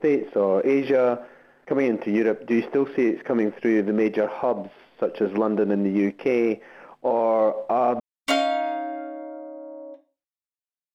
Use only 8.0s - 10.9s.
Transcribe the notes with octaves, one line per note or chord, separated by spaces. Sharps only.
C#4 D#4 F5